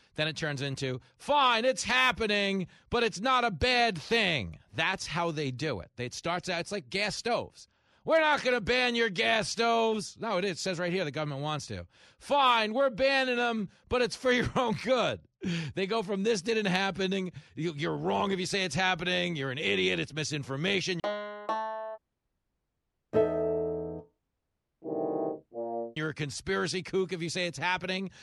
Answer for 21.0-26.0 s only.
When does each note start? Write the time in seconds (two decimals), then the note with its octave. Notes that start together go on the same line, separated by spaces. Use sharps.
21.04 G#3
21.49 A3
23.13 E2 D#4 A4 E5
24.84 D2 C3 D#3 E3 G3
25.54 A#2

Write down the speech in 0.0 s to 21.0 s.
Then it turns into, fine, it's happening, but it's not a bad thing. That's how they do it. It starts out, it's like gas stoves. We're not going to ban your gas stoves. No, it, is. it says right here the government wants to. Fine, we're banning them, but it's for your own good. They go from this didn't happening. You're wrong if you say it's happening. You're an idiot. It's misinformation.